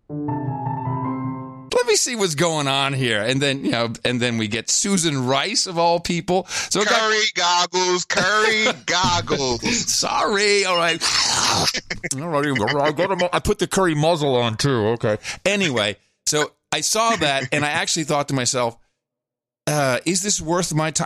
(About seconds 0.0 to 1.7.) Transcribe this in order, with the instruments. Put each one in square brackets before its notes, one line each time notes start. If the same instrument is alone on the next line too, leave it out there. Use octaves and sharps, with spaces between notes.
[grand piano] D3
C3 A5
C3 G#5
C3 A5
A5
C3 B5
C4 C6
C3